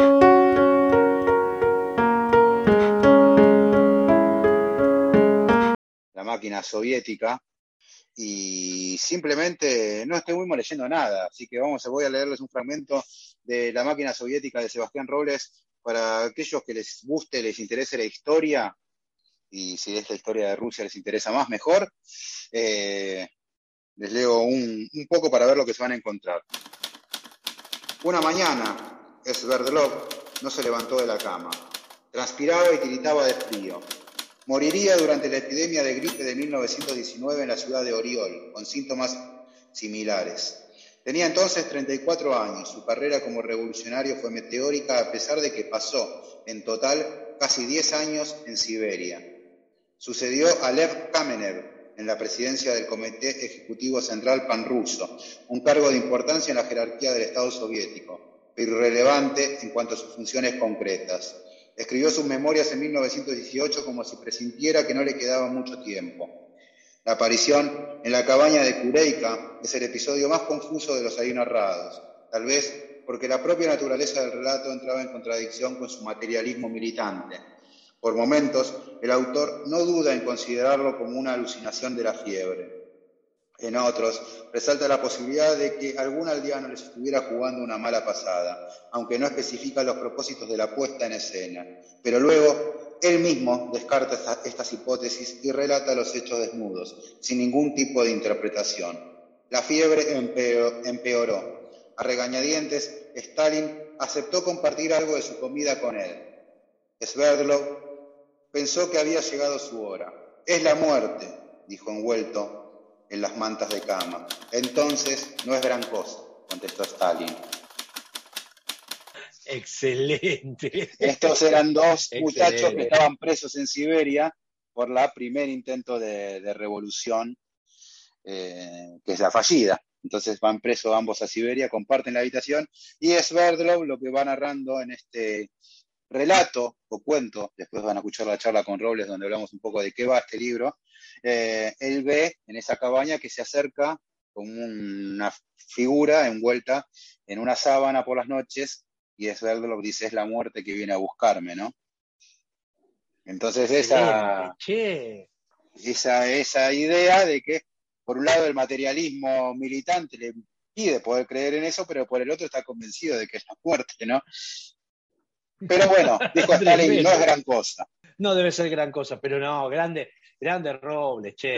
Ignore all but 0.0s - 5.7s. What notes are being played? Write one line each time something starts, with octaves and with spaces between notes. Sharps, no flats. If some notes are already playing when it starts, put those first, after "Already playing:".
Already playing: C#4
F#4
C#4
A#4
A#4
A#4
A#3
A#4
G#3
C#4
G#3
C#4
E4
G#4
C#4
G#3
A#3